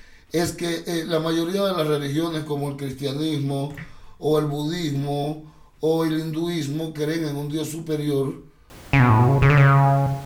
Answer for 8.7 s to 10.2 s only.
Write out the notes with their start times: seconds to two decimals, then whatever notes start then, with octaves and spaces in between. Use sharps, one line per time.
8.93 C#3
9.00 B2
9.10 A2
9.19 B2
9.28 C#3
9.42 C#3
9.50 D3
9.58 C#3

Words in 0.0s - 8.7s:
es que eh, la mayoría de las religiones como el cristianismo o el budismo o el hinduismo creen en un Dios superior